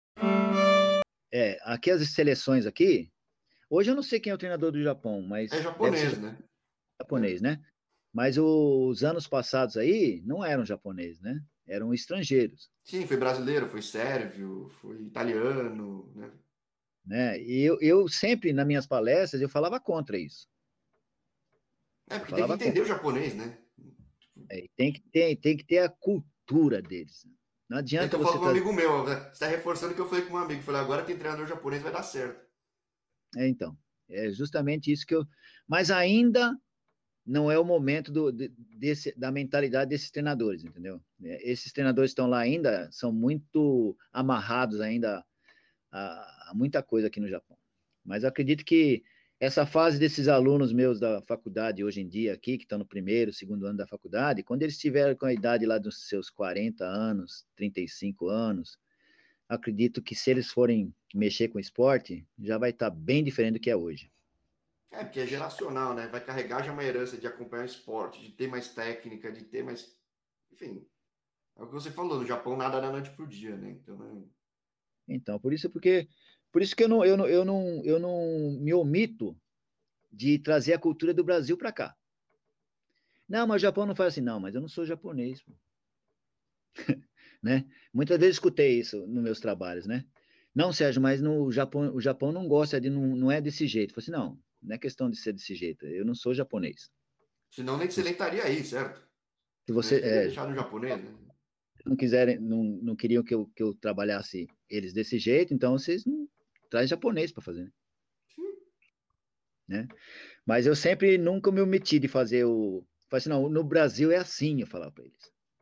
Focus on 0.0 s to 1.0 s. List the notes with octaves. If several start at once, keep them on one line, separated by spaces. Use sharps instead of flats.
G3 A3
D5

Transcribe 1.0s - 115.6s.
é, aqui as seleções aqui, Hoje eu não sei quem é o treinador do Japão, mas. É japonês, né? Japonês, né? Mas os anos passados aí não eram japoneses, né? Eram estrangeiros. Sim, foi brasileiro, foi sérvio, foi italiano, né? né? E eu, eu sempre, nas minhas palestras, eu falava contra isso. É, porque tem que entender contra. o japonês, né? É, tem, que ter, tem que ter a cultura deles. Não adianta então, você. Eu falo com um amigo meu, você está reforçando o que eu falei com um amigo. falei, agora tem treinador japonês, vai dar certo. É, então, é justamente isso que eu. Mas ainda não é o momento do, desse, da mentalidade desses treinadores, entendeu? É, esses treinadores estão lá ainda, são muito amarrados ainda a, a muita coisa aqui no Japão. Mas acredito que essa fase desses alunos meus da faculdade hoje em dia aqui, que estão no primeiro, segundo ano da faculdade, quando eles estiverem com a idade lá dos seus 40 anos, 35 anos, acredito que se eles forem mexer com esporte, já vai estar tá bem diferente do que é hoje. É, porque é geracional, né? Vai carregar já uma herança de acompanhar o esporte, de ter mais técnica, de ter mais. Enfim. É o que você falou, no Japão nada da noite pro dia, né? Então, é... então por isso, porque Por isso que eu não, eu não, eu não, eu não me omito de trazer a cultura do Brasil para cá. Não, mas o Japão não faz assim, não, mas eu não sou japonês. né? Muitas vezes escutei isso nos meus trabalhos, né? Não, Sérgio, mas no Japão, o Japão não gosta de, não, não é desse jeito. Eu falei assim, não, não é questão de ser desse jeito. Eu não sou japonês. Senão nem você nem estaria aí, certo? Se você é, deixar no japonês, né? não quiserem, não, não queriam que eu, que eu trabalhasse eles desse jeito, então vocês não traz japonês para fazer, né? né? Mas eu sempre nunca me omiti de fazer o, falei assim, não, no Brasil é assim, eu falava para eles,